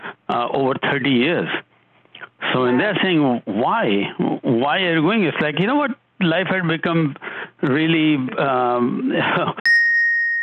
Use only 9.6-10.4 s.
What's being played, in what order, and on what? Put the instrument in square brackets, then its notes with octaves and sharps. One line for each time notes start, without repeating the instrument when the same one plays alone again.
[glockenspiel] A#6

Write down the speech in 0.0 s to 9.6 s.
uh, over 30 years. So when they're saying why, why are you going? It's like you know what, life had become really um,